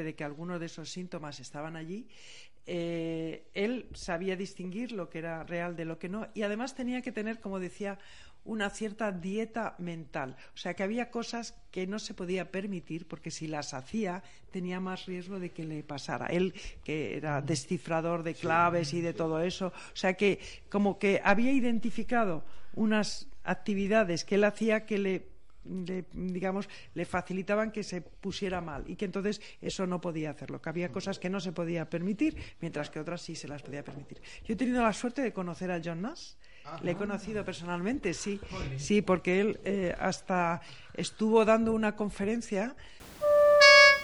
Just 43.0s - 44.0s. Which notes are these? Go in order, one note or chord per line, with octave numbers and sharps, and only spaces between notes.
D5
C#5